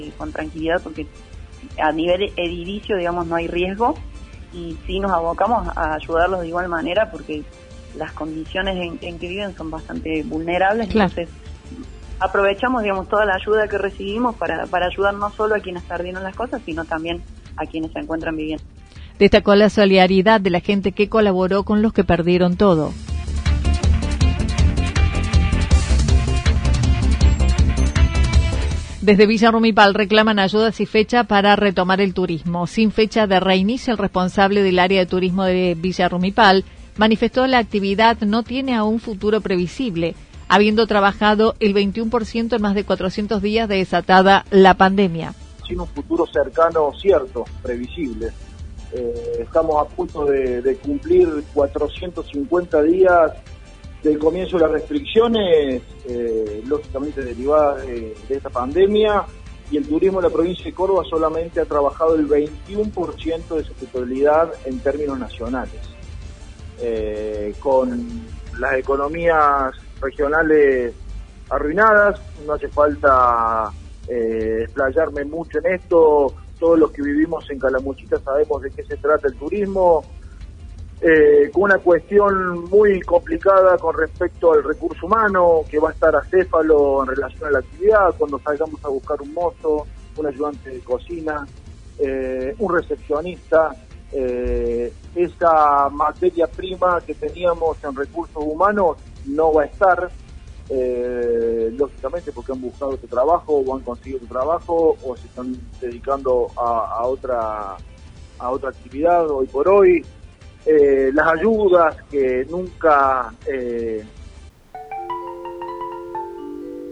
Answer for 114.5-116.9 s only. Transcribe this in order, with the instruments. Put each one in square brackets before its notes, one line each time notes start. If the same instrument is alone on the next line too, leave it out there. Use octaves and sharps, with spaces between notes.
[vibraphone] A4 [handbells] F#5
[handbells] G5
[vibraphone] F4
[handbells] B5
[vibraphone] C5
[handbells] A#5
[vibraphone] F4 [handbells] A#5
[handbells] A#5
[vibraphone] A4 [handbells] B5
[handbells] B5
[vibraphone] F4 [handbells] A#5
[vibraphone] G4 [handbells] A5
[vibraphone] D4
B4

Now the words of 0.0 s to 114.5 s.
con tranquilidad porque a nivel edilicio, digamos, no hay riesgo y sí nos abocamos a ayudarlos de igual manera porque las condiciones en, que viven son bastante vulnerables. Entonces, aprovechamos, digamos, toda la ayuda que recibimos para, para ayudar no solo a quienes perdieron las cosas, sino también a quienes se encuentran viviendo. Destacó la solidaridad de la gente que colaboró con los que perdieron todo. Desde Villa Rumipal reclaman ayudas y fecha para retomar el turismo. Sin fecha de reinicio, el responsable del área de turismo de Villa Rumipal manifestó la actividad no tiene aún futuro previsible, habiendo trabajado el 21% en más de 400 días de desatada la pandemia. Sin un futuro cercano, cierto, previsible. Eh, estamos a punto de, de cumplir 450 días del comienzo de las restricciones, eh, lógicamente derivadas de, esta pandemia, y el turismo de la provincia de Córdoba solamente ha trabajado el 21% de su totalidad en términos nacionales. Eh, con las economías regionales arruinadas, no hace falta eh, explayarme mucho en esto, todos los que vivimos en Calamuchita sabemos de qué se trata el turismo, eh, con una cuestión muy complicada con respecto al recurso humano, que va a estar acéfalo en relación a la actividad, cuando salgamos a buscar un mozo, un ayudante de cocina, eh, un recepcionista, eh, esa materia prima que teníamos en recursos humanos no va a estar, lógicamente porque han buscado otro trabajo o han conseguido otro trabajo o se están dedicando a, otra a otra actividad hoy por hoy eh, las ayudas que nunca eh,